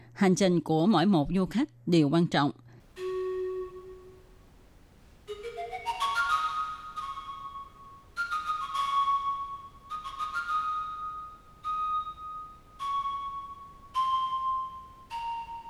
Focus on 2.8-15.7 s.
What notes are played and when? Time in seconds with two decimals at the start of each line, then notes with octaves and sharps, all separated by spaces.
2.97 F#4
5.28 G#4
5.43 A#4
5.56 F5
5.71 F#5
5.85 A#5
6.00 C#6
6.15 F6
6.29 D#6
6.97 D#6
7.01 C#6
8.17 F6
8.31 D#6
8.46 D#6
8.61 C#6
8.74 C#6
9.90 D#6
10.04 C#6
10.19 D#6
10.34 F6
10.48 D#6
11.64 D#6
12.80 C#6
13.95 C6
15.11 A#5